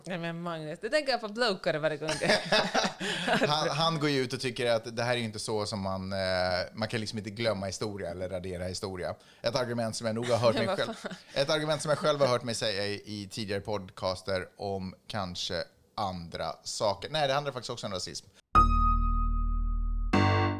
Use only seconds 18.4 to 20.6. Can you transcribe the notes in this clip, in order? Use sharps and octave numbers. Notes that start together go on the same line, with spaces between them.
D#1 D#6
G1